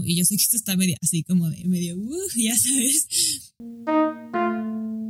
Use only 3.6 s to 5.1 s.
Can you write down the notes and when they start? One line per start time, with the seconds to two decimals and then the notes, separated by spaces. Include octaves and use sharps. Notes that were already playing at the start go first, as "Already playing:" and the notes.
Already playing: A#3
3.87 D#4
4.34 A3 F4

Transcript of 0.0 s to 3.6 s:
Y yo sé que esto está medio así como de medio, uh, ya sabes,